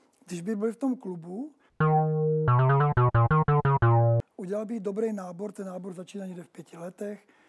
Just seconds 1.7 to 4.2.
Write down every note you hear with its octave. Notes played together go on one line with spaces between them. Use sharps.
D#3
B2
C3
C#3
D3
B2
A#2
D#3
D3
C#3
A#2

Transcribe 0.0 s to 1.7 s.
když by byl v tom klubu,